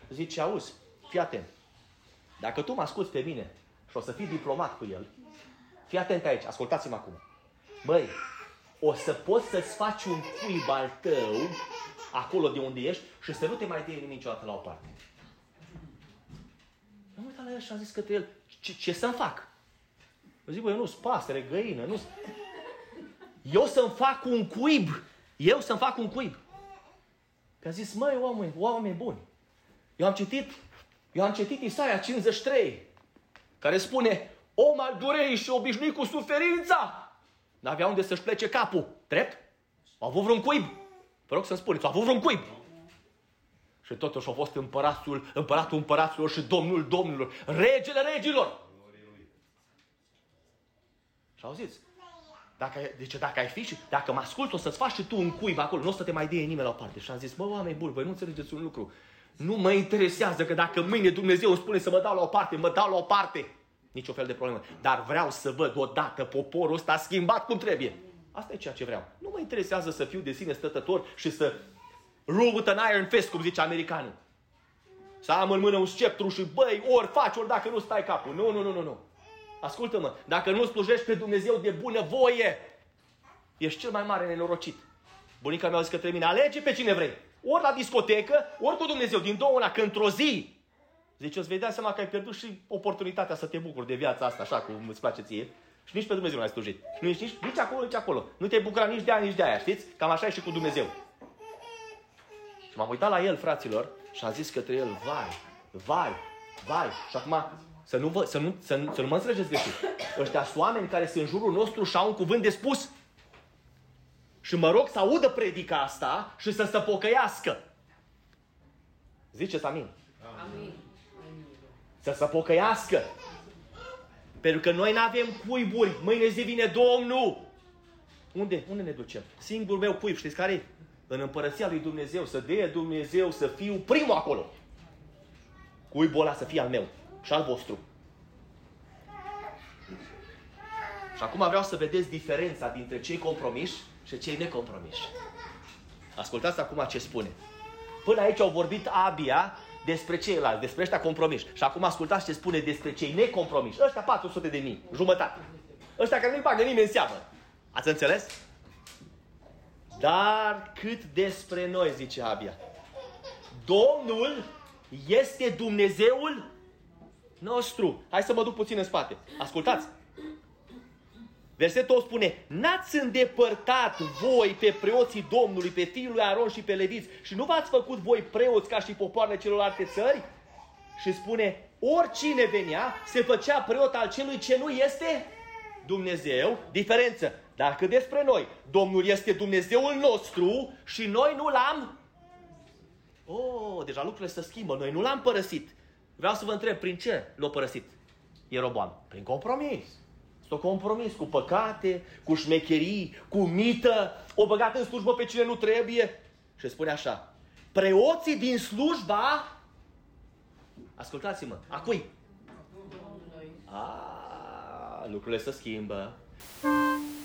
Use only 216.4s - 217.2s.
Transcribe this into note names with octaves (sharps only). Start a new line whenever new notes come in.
D4 C5